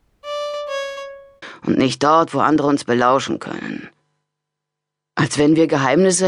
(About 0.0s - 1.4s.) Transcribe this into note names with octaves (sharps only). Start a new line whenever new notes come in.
D5
C#5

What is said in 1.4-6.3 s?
und nicht dort, wo andere uns belauschen können. Als wenn wir Geheimnisse